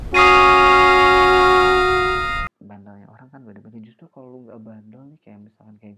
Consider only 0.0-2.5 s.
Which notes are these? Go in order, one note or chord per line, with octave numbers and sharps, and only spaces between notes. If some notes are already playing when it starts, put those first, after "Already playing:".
C#4 F#4 F5 A#5 D#6 C7 D#7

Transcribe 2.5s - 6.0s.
bandelnya orang kan beda-beda. Justru kalau lu nggak bandel nih kayak misalkan kayak